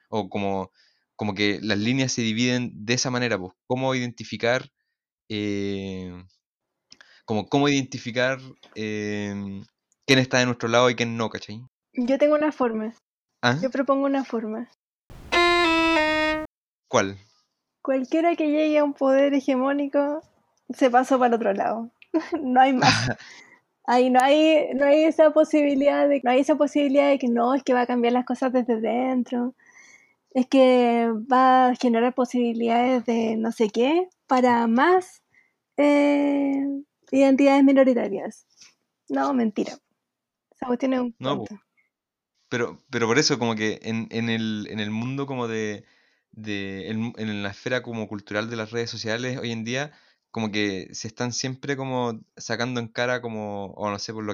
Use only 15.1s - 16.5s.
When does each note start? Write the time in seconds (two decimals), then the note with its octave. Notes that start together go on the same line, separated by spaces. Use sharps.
15.32 F4
15.65 E4
15.96 D#4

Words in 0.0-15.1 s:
O como, como que las líneas se dividen de esa manera, pues, cómo identificar, eh, como cómo identificar eh, quién está de nuestro lado y quién no, ¿cachai? Yo tengo una forma. ¿Ah? Yo propongo una forma.